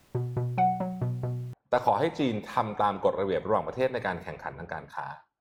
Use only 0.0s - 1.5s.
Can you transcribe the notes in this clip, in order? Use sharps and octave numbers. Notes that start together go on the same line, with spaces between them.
B2
B2
F#3 F#5
F#3
B2
B2